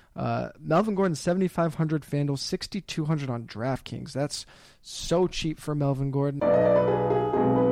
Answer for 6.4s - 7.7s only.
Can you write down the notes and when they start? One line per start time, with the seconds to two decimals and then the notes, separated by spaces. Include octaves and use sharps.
6.41 B1 B2 B3 D5
6.54 D#5
6.65 D5
6.76 B4
6.88 G#4
7.10 G#4
7.33 B1 B2 G#3 C4 G#4
7.56 B4